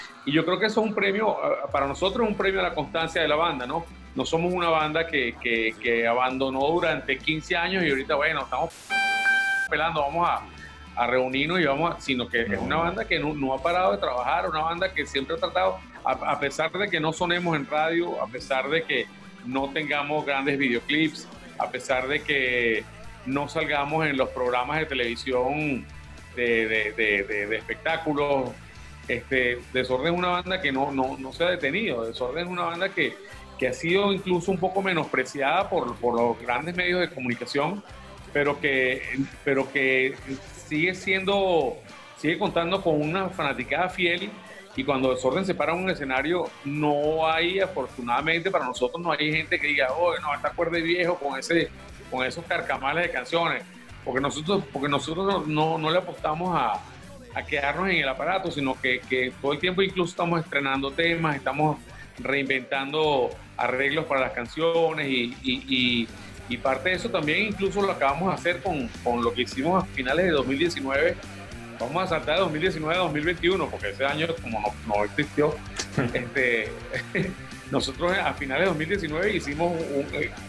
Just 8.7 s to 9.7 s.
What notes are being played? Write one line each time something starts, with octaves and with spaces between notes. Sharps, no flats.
G5
G6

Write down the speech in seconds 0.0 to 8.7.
Y yo creo que eso es un premio, para nosotros es un premio a la constancia de la banda, ¿no? No somos una banda que, que, que abandonó durante 15 años y ahorita, bueno, estamos